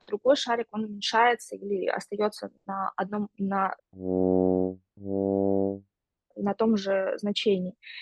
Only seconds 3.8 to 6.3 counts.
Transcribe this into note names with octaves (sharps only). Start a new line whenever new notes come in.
F#2
G2